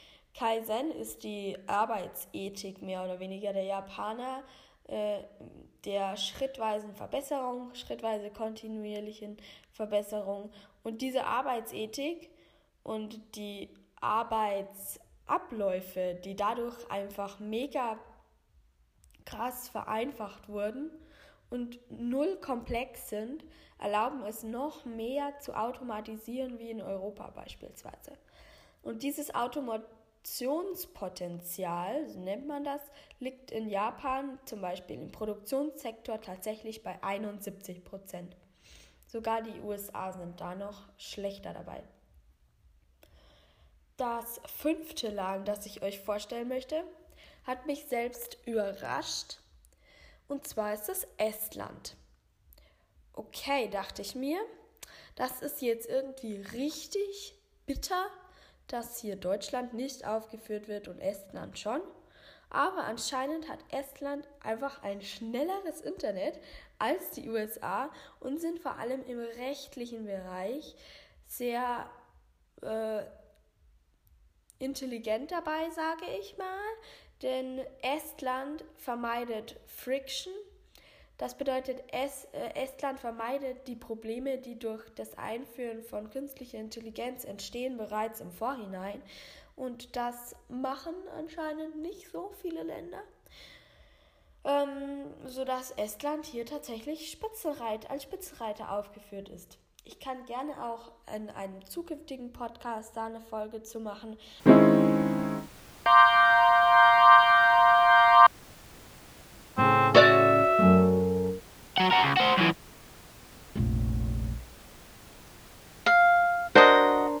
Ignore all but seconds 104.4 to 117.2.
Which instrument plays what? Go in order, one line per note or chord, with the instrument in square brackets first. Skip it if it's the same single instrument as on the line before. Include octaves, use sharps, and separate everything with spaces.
[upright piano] D#3 G#3 C4 C#4 E4
[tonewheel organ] F5 A#5 C6 D6 G6
[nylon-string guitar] A2 C#3 [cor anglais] C4
[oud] F#4 C#5 D5 [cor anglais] E5
[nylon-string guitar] F#2 A3
[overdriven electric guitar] F#3 F#5
F#4 A#4
C#2
F#4 C5
F#2 E3
[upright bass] F1 A#1
[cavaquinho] F5
[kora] D4 A#4 C5 [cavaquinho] F#4 D#5